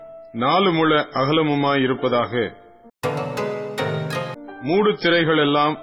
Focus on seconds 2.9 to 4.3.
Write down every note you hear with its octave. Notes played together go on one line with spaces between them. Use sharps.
B2 D3 E3 A#3
F#3
G#3 B4
A2 C3 D#3 A#4 F#5
F3 D#5 G#5